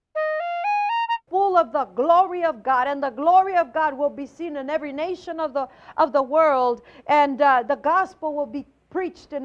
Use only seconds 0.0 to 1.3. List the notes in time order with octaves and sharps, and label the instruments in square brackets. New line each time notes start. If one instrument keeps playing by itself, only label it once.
[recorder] D#5
F5
G#5
A#5
A#5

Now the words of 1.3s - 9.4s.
full of the glory of God, and the glory of God will be seen in every nation of the of the world, and uh, the gospel will be preached in